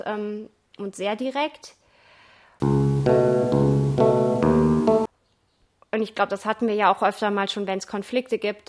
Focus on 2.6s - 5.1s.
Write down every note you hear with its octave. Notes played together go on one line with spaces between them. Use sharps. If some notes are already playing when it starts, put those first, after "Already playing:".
C#2
B2 A3
C#2
B2 A3
D#2
A3